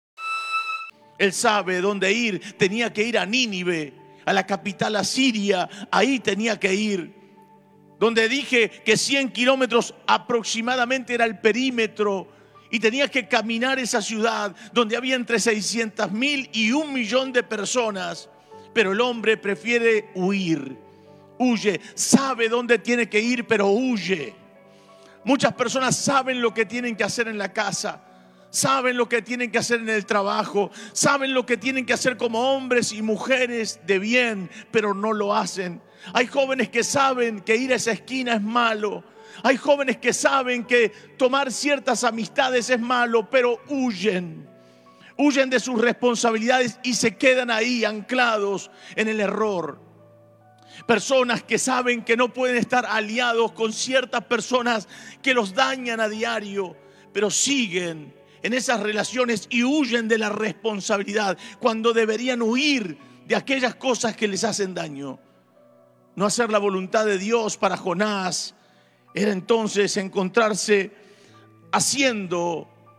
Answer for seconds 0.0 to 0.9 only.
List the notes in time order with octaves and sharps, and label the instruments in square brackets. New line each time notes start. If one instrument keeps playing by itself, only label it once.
[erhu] E6